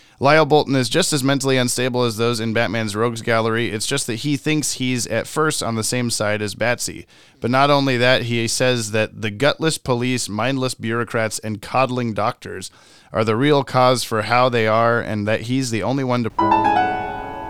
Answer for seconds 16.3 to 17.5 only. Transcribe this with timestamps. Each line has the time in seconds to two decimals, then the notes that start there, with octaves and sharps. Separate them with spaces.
16.39 A2 G#3 B5
16.51 A5
16.65 G#5
16.76 F#5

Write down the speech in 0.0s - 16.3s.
Lyle Bolton is just as mentally unstable as those in Batman's Rogues Gallery. It's just that he thinks he's at first on the same side as Batsy. But not only that, he says that the gutless police, mindless bureaucrats, and coddling doctors are the real cause for how they are, and that he's the only one to